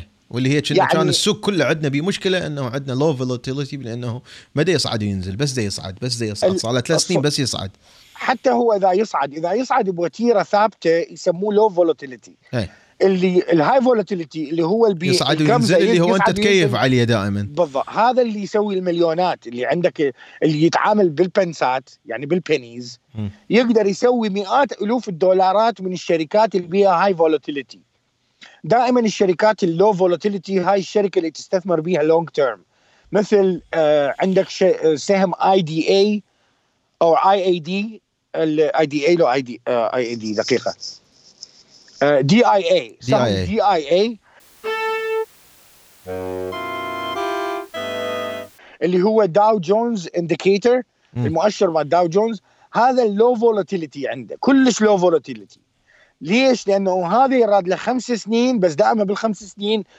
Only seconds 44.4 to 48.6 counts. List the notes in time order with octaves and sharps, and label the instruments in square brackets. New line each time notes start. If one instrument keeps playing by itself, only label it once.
[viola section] A4
[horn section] F#2
F#2 B2 E4 F4 C6
E4 F4 G4
G2 A3 B3 D#4 D#5 E5